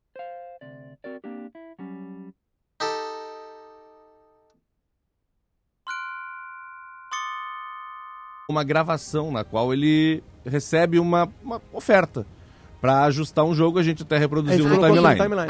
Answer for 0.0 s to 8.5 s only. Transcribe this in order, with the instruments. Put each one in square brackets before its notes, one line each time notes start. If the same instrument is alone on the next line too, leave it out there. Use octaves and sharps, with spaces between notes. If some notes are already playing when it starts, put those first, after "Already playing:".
[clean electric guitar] C5 F5
D2 C3 D5
C4 F#4 A#4 D5
A#3 C4 D4 G4
E4
F#3 G3 C#4
[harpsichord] D#4 G4 A4
[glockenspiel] C6 F6 F#6 D7
C6 D6 D#6 A6 C#7 G7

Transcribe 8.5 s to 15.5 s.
uma gravação na qual ele recebe uma, uma oferta para ajustar um jogo. A gente até reproduziu no colocou aqui timeline.